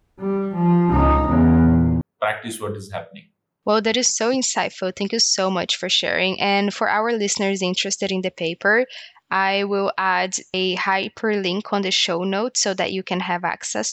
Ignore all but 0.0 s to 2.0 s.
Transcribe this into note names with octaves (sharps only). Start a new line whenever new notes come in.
G3
F3
C#2 D#4
E2 C#3
A#2